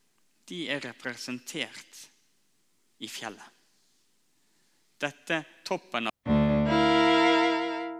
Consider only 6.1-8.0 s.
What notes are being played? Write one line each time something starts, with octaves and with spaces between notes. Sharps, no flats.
D2 D4
E4 A#4 F5